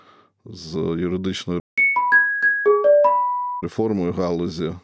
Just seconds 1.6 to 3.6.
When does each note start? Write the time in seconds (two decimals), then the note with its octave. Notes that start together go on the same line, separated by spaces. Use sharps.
1.78 C#7
1.96 B5
2.12 G#6
2.43 G#6
2.66 G#4
2.84 D5
3.04 B5